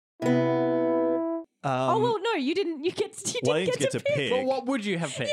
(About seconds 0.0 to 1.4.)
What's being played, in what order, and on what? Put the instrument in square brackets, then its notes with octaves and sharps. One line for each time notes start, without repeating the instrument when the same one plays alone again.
[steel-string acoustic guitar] C3 B3 [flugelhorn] E4